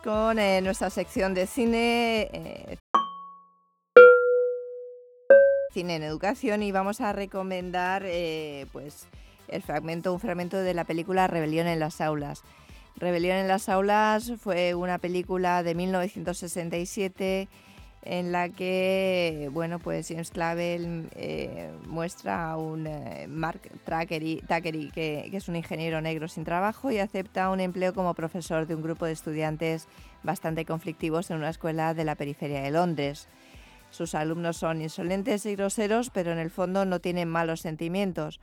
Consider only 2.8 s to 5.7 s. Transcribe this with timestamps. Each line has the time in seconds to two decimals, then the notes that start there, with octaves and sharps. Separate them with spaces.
2.95 C#6
3.97 B4
5.30 C#5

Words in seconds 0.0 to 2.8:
con eh, nuestra sección de cine, eh,